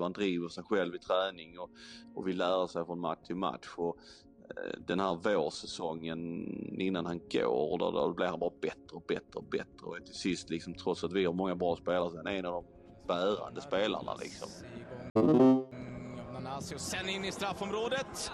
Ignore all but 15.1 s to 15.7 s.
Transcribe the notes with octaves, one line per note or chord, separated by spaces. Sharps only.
A2
F2
D#3
B2
C3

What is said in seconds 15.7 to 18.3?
Nanasi och sen in i straffområdet.